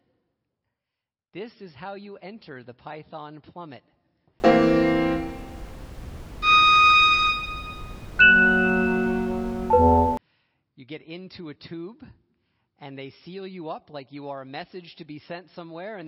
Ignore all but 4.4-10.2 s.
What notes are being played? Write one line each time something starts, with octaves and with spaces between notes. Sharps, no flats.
E3 A#3 C4
D#6
F#3 A#3 F#6 E7 F#7
E2 B4 A5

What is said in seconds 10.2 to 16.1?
You get into a tube and they seal you up like you are a message to be sent somewhere and